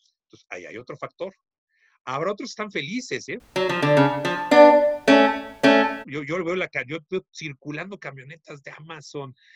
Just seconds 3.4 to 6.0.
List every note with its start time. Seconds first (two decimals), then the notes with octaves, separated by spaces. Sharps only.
3.56 F#3
3.69 F3
3.82 D3
3.97 C#3
4.25 F3
4.51 B3 D4
5.08 A3 C#4
5.63 A3 C#4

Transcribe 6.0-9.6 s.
Yo, yo veo la yo veo circulando camionetas de Amazon,